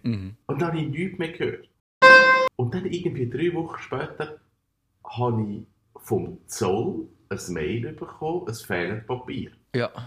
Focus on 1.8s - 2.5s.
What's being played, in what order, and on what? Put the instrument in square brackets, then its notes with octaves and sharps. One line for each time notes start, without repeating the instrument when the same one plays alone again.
[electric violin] C5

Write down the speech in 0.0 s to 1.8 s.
Mhm. Und dann habe ich nichts mehr gehört.